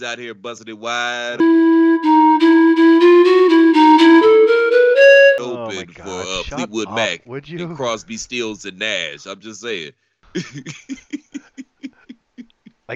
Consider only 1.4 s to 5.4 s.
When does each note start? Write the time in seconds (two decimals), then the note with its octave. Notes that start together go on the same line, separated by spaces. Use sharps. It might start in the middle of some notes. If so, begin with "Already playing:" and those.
Already playing: E4
2.02 D#4
2.40 E4
2.76 E4
3.00 F4
3.24 F#4
3.49 E4
3.73 D#4
3.98 E4
4.22 A4
4.47 A#4
4.71 B4
4.95 C#5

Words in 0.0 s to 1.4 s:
out here busting it wide